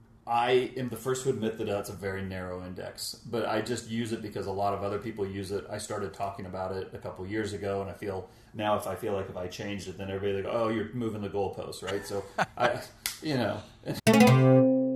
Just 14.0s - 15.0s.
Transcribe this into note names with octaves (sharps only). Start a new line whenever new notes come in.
A3
C#4
B3
C3